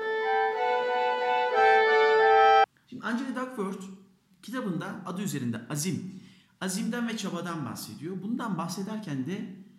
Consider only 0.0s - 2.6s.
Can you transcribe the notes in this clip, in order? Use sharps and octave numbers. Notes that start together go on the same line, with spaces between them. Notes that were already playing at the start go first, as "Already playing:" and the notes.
Already playing: A4
G5 B5
B4 F#5 A5
F#5 A5
F#5 A5
A4 E5 G5
D5 F#5
E5 G5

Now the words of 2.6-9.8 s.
Şimdi Angela Duckworth kitabında adı üzerinde azim, azimden ve çabadan bahsediyor. Bundan bahsederken de